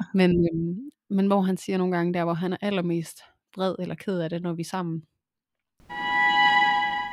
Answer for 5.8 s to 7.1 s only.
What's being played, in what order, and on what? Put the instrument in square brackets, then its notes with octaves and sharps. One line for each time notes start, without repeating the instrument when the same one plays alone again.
[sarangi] G#5 [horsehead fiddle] B5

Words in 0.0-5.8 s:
Men, øhm, men hvor han siger nogle gange der, hvor han er allermest vred eller ked af det, når vi er sammen.